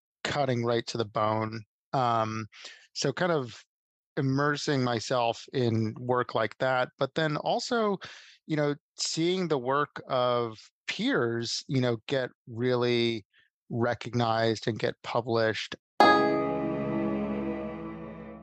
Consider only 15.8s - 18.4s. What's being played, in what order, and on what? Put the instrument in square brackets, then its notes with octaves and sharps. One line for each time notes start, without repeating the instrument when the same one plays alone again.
[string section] C#2 A2 E3 [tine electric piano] C#4 E4 D#5 [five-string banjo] G#4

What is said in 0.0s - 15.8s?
cutting right to the bone. Um, so kind of immersing myself in work like that, but then also, you know, seeing the work of peers, you know, get really recognized and get published.